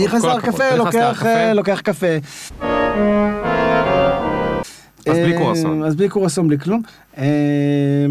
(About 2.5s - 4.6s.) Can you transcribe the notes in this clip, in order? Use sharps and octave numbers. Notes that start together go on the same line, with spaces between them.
E2 A#3 D4 F4 C#5 D#5
G#3
E3 A3 A#3 C4 E4 F4
F#1 F2 C#3 F#3 G4 F5
C#2 F3 A#3 D#4 G4 B4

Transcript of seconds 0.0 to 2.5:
אני נכנס להר. קפה, לוקח, קפה.